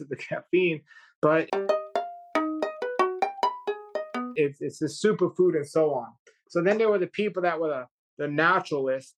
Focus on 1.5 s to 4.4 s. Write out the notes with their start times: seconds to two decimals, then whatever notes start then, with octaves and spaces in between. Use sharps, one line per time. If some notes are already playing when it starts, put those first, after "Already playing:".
1.53 G3
1.69 D#5
1.95 F5
2.35 D#4
2.62 D#5
2.82 B4
2.99 F#4
3.22 G5
3.43 B5
3.67 G#4
3.95 D#5
4.14 B3